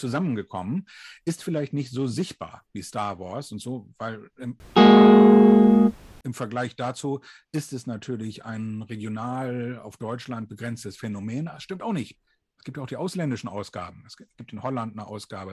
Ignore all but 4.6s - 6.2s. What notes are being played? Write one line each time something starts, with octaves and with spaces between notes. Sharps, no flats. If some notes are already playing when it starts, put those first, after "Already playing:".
G#3 A#3 F#4 G#4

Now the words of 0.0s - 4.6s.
zusammengekommen. Ist vielleicht nicht so sichtbar wie Star Wars und so, weil im,